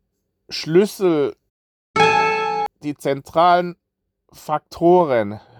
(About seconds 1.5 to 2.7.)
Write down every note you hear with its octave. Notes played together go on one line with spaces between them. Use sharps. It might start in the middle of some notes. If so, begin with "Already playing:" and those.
A4 G#5 A5